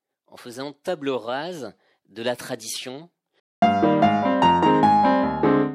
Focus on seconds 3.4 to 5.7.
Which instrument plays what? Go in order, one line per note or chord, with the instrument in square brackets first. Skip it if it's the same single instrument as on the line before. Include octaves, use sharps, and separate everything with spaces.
[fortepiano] G2 F5
D#3 G3 A#3
G#2 F5
G3 C4
F2 A#5
D#3 G#3 C4 A#5
G#2 G#5
G3 C4
D#2
D3 G#3 C4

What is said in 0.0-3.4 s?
en faisant table rase de la tradition